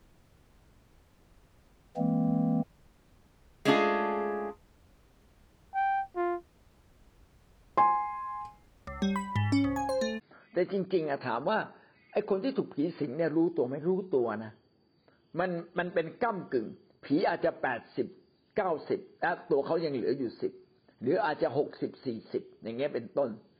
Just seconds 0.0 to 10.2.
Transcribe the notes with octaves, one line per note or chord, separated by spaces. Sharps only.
E3 G#3 A#3 C4
G#3 A3 C#4 D4 F4 G#4
G5
F4
G#5 C6
C#2
G3
B5
G#2
C#4
C2
G#5
C5
A3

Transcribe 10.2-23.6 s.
แต่จริง ๆอะถามว่าไอ้คนที่ถูกผีสิงเนี่ยรู้ตัวไม่รู้ตัวนะมันมันเป็นก้ากึ่งผีอาจจะแปดสิบเก้าสิบแล้วตัวเขายังเหลืออยู่สิบหรืออาจจะหกสิบสี่สิบอย่างเงี้ยเป็นต้น